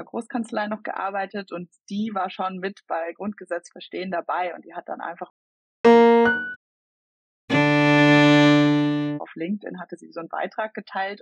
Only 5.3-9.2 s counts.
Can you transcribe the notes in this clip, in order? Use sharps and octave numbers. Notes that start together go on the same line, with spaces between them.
A#3
F#6
D3 D4